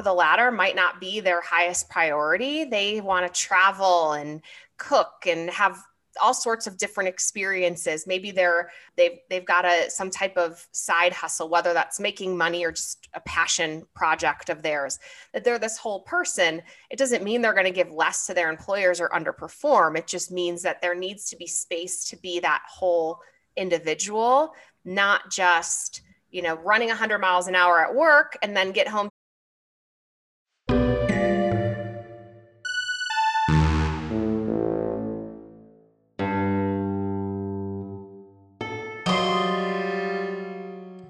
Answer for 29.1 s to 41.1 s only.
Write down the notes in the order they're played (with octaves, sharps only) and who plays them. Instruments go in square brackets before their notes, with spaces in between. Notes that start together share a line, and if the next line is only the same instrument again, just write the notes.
[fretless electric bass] B1 A#2 [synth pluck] B3 G4 [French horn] B4 [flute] D5
[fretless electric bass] G3 G#3 [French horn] F4 [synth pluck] A#6 B6
[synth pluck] A2
[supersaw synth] F#6
A5
D#2
[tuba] A2
A1
[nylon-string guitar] G2
A4
[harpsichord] F#3 [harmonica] G3 F4 [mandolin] D#5 C6